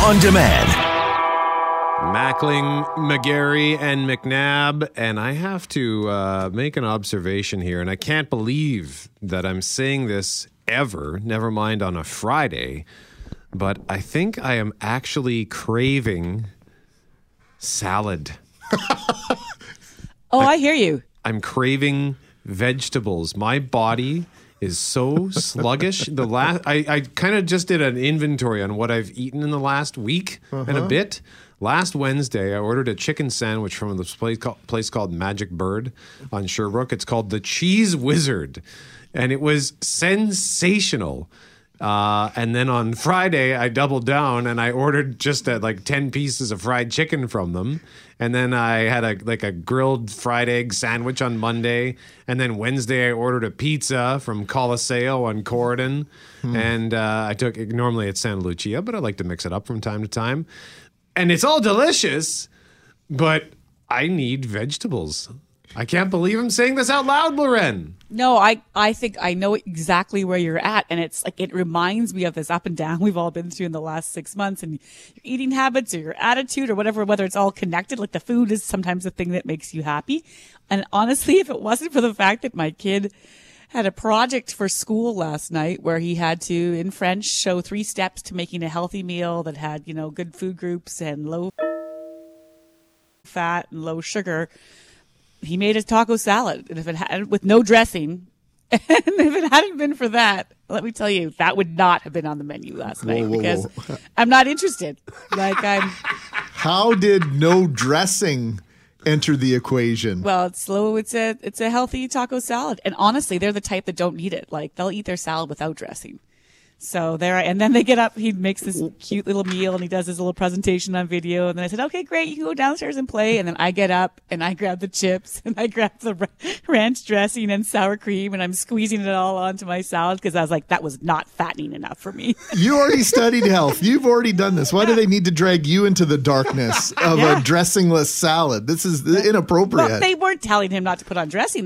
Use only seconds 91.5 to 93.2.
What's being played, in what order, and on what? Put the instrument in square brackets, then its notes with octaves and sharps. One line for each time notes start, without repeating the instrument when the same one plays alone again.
[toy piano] E4 A#4 D#5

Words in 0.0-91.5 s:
On demand. Mackling, McGarry, and McNabb. And I have to uh, make an observation here, and I can't believe that I'm saying this ever, never mind on a Friday, but I think I am actually craving salad. Oh, I hear you. I'm craving vegetables. My body is so sluggish. The last I, I kind of just did an inventory on what I've eaten in the last week and a bit. Last Wednesday, I ordered a chicken sandwich from this place called, place called Magic Bird on Sherbrook. It's called the Cheese Wizard, and it was sensational. Uh, and then on Friday, I doubled down and I ordered just uh, like ten pieces of fried chicken from them. And then I had a like a grilled fried egg sandwich on Monday. And then Wednesday, I ordered a pizza from Coliseo on Corydon. And uh, I took normally it's Santa Lucia, but I like to mix it up from time to time. And it's all delicious, but I need vegetables. I can't believe I'm saying this out loud, Loren. No, I, I think I know exactly where you're at. And it's like, it reminds me of this up and down we've all been through in the last six months and your eating habits or your attitude or whatever, whether it's all connected. Like the food is sometimes the thing that makes you happy. And honestly, if it wasn't for the fact that my kid had a project for school last night where he had to, in French, show three steps to making a healthy meal that had, you know, good food groups and low